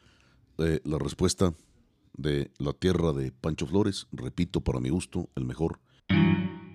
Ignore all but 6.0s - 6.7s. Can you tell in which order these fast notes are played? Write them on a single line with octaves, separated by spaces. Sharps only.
G2 E3 F#3